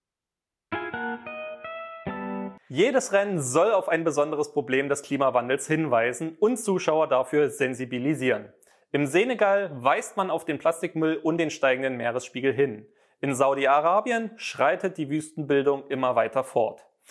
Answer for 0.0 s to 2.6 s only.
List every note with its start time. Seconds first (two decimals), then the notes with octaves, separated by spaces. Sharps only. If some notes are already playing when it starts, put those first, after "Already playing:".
0.72 E4 F4 G#4 G#5
0.94 A#3 A#4 F#5 A5 F#6
1.27 D#5
1.64 E5
2.07 G3 B3 A5 E6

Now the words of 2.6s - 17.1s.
Jedes Rennen soll auf ein besonderes Problem des Klimawandels hinweisen und Zuschauer dafür sensibilisieren. Im Senegal weist man auf den Plastikmüll und den steigenden Meeresspiegel hin. In Saudi-Arabien schreitet die Wüstenbildung immer weiter fort.